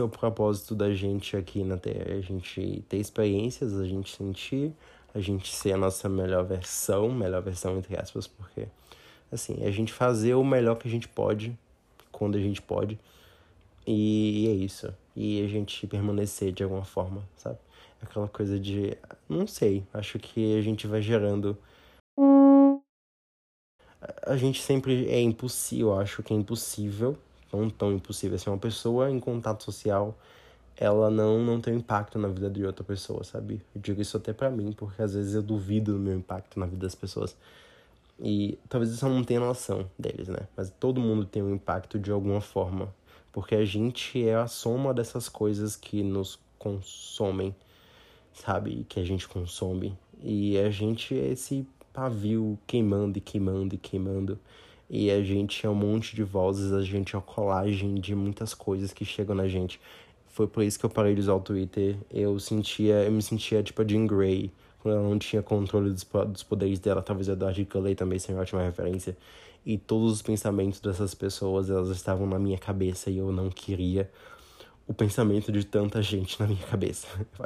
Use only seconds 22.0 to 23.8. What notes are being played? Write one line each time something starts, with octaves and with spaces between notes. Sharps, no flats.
C#4